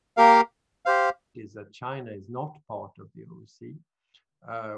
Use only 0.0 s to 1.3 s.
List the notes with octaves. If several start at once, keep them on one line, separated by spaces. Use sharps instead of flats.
A#3 G4 A#4 F5
G4 C5 F5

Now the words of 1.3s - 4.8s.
is that China is not part of the OSCE, uh,